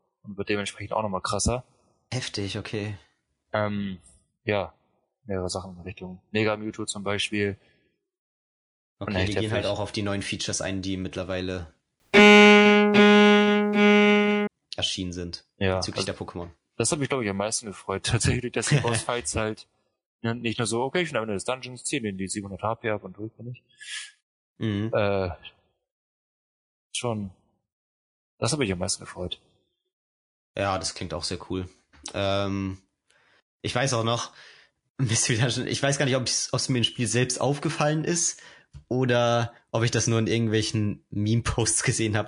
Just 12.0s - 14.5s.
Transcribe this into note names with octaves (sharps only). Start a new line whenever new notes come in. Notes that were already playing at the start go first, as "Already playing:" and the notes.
G#3
G#3
G#3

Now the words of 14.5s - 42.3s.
erschienen sind. Ja, Bezüglich das, der Pokémon. das hat mich, glaube ich, am meisten gefreut. Tatsächlich, dass die Bossfights halt ne, nicht nur so, okay, ich bin am Ende des Dungeons, ziehe mir die 700 HP ab und durch bin ich. Mhm. Äh, schon, das hat mich am meisten gefreut. Ja, das klingt auch sehr cool. Ähm, ich weiß auch noch, ich weiß gar nicht, ob es mir im Spiel selbst aufgefallen ist oder ob ich das nur in irgendwelchen Meme-Posts gesehen habe.